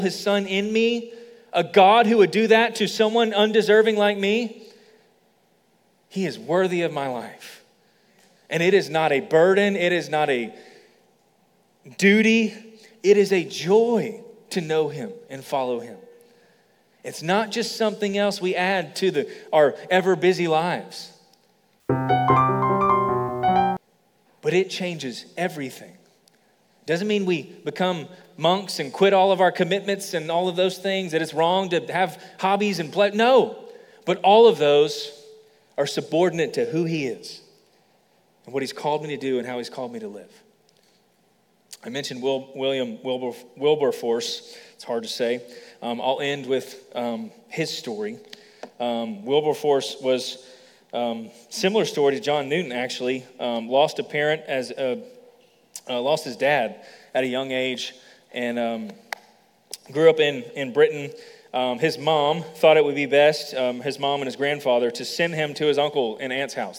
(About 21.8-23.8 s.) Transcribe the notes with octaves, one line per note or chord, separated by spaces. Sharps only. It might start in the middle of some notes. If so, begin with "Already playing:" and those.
C3
C3 F#5
C3 C6
D6
G3
C6
G3
D6
B2 C6
B2
B2
F#3 F#5
G5